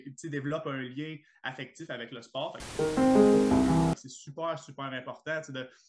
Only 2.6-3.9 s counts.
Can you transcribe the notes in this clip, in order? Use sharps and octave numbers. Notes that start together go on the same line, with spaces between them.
D#3
C4
G#3
D#3
C2
E3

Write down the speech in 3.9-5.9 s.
C'est super, super important de,